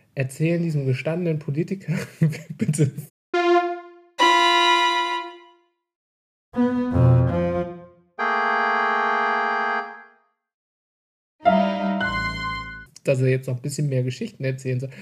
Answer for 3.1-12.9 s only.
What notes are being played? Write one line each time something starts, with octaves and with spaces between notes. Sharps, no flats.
F4
F4 B5
B3
F2 B2
F3
A3 A#3 G#4 G5
G3 D#4 E4 E5 F5
A1 C6 F#6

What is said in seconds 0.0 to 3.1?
erzählen diesem gestandenen Politiker bitte,